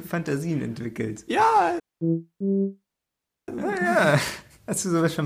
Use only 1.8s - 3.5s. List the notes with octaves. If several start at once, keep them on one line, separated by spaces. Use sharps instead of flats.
E3
G3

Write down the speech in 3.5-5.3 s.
Ja, ja. Hast du sowas schon